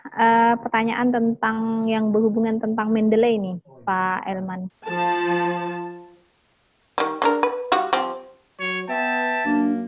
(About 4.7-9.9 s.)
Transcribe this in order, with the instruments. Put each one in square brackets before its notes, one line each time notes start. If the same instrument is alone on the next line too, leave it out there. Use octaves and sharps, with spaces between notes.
[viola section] F3 A5
[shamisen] D#3 G3
G#3 D4 A#4
B4
G3 F#4 F5
F3 G3 C4
[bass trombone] F#3 [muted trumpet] C#5
[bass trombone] B3 [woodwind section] E5 G5 [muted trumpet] A5
[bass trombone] F#2 [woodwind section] A#3 [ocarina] D4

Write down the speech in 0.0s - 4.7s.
uh, pertanyaan tentang yang berhubungan tentang Mendeley nih, Pak Elman